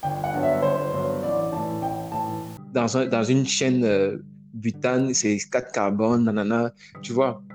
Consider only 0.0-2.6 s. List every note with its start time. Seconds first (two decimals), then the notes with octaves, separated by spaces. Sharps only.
0.03 G1 G5
0.24 F#5
0.34 G2 D3 F#3 B3
0.43 E5
0.62 G1 C5
0.93 G2 D3 F#3 B3
1.23 A1 D5
1.52 A2 E3 A5
1.82 A1 G5
2.11 A2 E3 A5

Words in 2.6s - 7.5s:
dans, un, dans une chaîne euh, butane, c'est 4 carbone, nanana, tu vois.